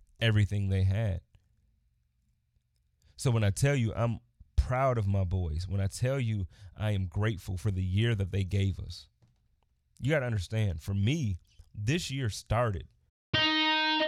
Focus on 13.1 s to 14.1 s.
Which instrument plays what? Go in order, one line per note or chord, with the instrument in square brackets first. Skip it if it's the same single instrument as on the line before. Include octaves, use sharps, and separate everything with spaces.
[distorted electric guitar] D#4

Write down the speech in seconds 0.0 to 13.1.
everything they had. So when I tell you I'm proud of my boys, when I tell you I am grateful for the year that they gave us, you got to understand for me, this year started